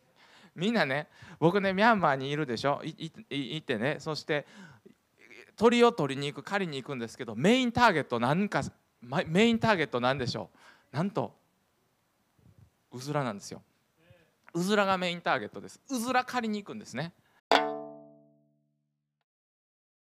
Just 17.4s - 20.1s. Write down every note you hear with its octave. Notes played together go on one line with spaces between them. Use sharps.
D3 D#3 A3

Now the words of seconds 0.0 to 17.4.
みんなね僕ねミャンマーにいるでしょ？行ってねそして鳥を取りに行く狩りに行くんですけどメインターゲット何かメインターゲット何でしょう？なんとうずらなんですよ。うずらがメインターゲットです。うずら狩りに行くんですね。